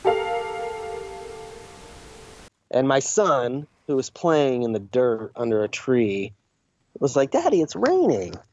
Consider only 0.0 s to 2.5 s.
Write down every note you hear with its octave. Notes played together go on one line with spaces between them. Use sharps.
G4 A4 A#4 F5